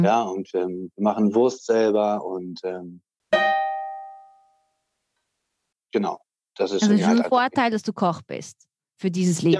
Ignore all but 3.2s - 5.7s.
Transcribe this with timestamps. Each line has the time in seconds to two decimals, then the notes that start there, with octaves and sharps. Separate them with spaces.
3.33 D#5 G5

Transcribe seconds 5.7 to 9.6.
genau. Das ist also es ist ein Vorteil, dass du Koch bist für dieses Leben.